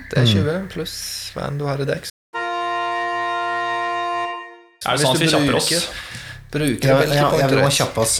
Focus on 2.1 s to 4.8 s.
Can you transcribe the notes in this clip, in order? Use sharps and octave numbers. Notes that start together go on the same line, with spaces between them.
F4 A#4 A#5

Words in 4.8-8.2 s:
Er det sånn at vi kjapper oss? Bruker Ja, ja, ja, point vi må kjappe oss.